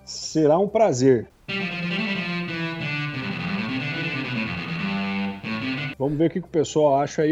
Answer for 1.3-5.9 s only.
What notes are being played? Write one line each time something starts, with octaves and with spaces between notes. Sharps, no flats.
G3
F3
F3
F3
G3
A3
G3
F3
E3
D3
C3
G2
E2
F2
G2
A2
C3
D3
E3
D3
C3
B2
A2
F2
E2
E2
G2
A2
C3
D3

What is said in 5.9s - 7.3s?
Vamos ver o que o pessoal acha aí.